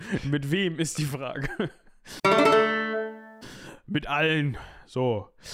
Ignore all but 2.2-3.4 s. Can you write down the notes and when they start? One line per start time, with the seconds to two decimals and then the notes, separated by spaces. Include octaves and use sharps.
2.25 G3
2.31 A3
2.38 D4
2.45 A4
2.52 A3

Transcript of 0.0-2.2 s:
Mit wem ist die Frage?